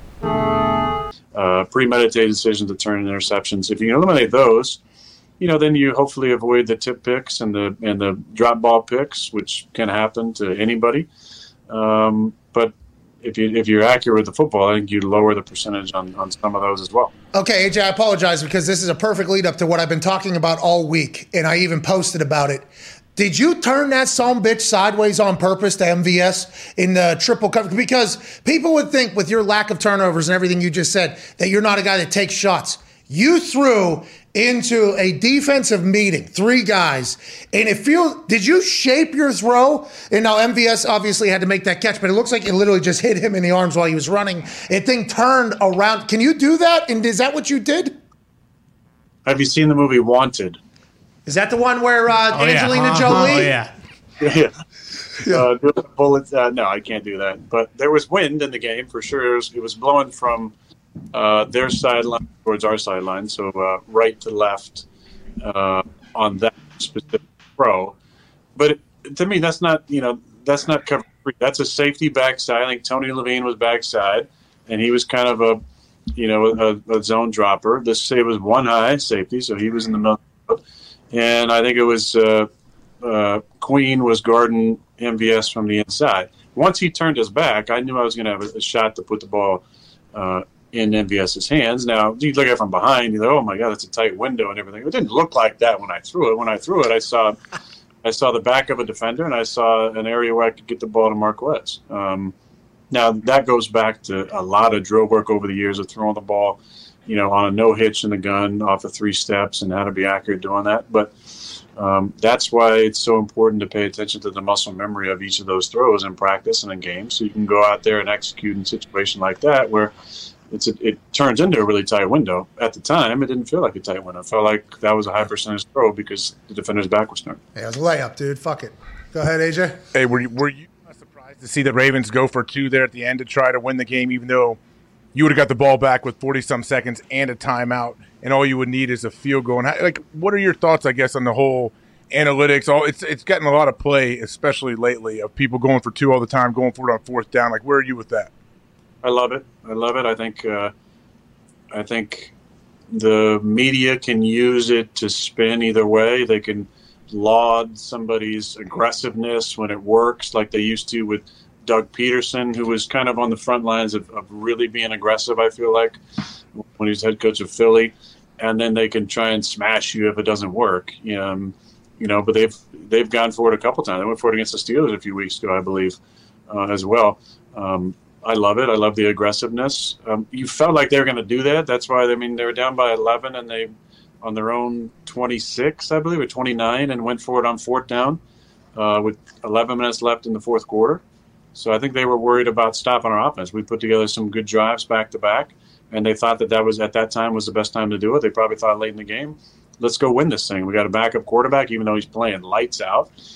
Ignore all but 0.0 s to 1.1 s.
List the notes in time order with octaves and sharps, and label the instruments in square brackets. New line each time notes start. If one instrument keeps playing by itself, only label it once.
[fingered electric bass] E2 B2 D3 [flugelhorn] A3 [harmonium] G#4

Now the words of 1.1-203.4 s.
uh, premeditated decisions that turn interceptions. If you eliminate those, you know, then you hopefully avoid the tip picks and the and the drop ball picks, which can happen to anybody. Um, but if you if you're accurate with the football, I think you lower the percentage on, on some of those as well. Okay, AJ, I apologize because this is a perfect lead up to what I've been talking about all week, and I even posted about it. Did you turn that some bitch sideways on purpose to MVS in the triple cover? Because people would think, with your lack of turnovers and everything you just said, that you're not a guy that takes shots. You threw into a defensive meeting, three guys, and it feels. Did you shape your throw? And now MVS obviously had to make that catch, but it looks like it literally just hit him in the arms while he was running. It thing turned around. Can you do that? And is that what you did? Have you seen the movie Wanted? Is that the one where uh, Oh, yeah. Angelina Uh-huh. Jolie? Oh, yeah. yeah. Uh, bullets. Uh, no, I can't do that. But there was wind in the game for sure. It was, it was blowing from uh, their sideline towards our sideline, so uh, right to left uh, on that specific throw. But it, to me, that's not you know that's not cover three. That's a safety backside. I think Tony Levine was backside, and he was kind of a you know a, a zone dropper. This it was one high safety, so he was in the middle. And I think it was uh, uh, Queen was guarding MVS from the inside. Once he turned his back, I knew I was going to have a, a shot to put the ball uh, in MVS's hands. Now, you look at it from behind, you go, "Oh my God, that's a tight window and everything." It didn't look like that when I threw it. When I threw it, I saw, I saw the back of a defender and I saw an area where I could get the ball to Marquez. Um, Now that goes back to a lot of drill work over the years of throwing the ball, you know, on a no hitch in the gun off of three steps and how to be accurate doing that. But um, that's why it's so important to pay attention to the muscle memory of each of those throws in practice and in games, so you can go out there and execute in a situation like that where it's a, it turns into a really tight window. At the time, it didn't feel like a tight window. It felt like that was a high percentage throw because the defender's back was turned. Hey, it was a layup, dude. Fuck it. Go ahead, AJ. Hey, were you, were you surprised to see the Ravens go for two there at the end to try to win the game, even though you would have got the ball back with 40 some seconds and a timeout, and all you would need is a field goal? And how, like, what are your thoughts, I guess, on the whole analytics? All it's it's getting a lot of play, especially lately, of people going for two all the time, going for it on fourth down. Like, where are you with that? I love it. I love it. I think uh, I think the media can use it to spin either way. They can laud somebody's aggressiveness when it works, like they used to with Doug Pederson, who was kind of on the front lines of, of really being aggressive. I feel like when he was head coach of Philly, and then they can try and smash you if it doesn't work. Um, you know, but they've they've gone for it a couple times. They went for it against the Steelers a few weeks ago, I believe, uh, as well. Um, I love it. I love the aggressiveness. Um, you felt like they were going to do that. That's why I mean they were down by 11 and they on their own 26, I believe, or 29, and went for it on fourth down uh, with 11 minutes left in the fourth quarter. So I think they were worried about stopping our offense. We put together some good drives back to back, and they thought that that was at that time was the best time to do it. They probably thought late in the game, let's go win this thing. We got a backup quarterback, even though he's playing lights out.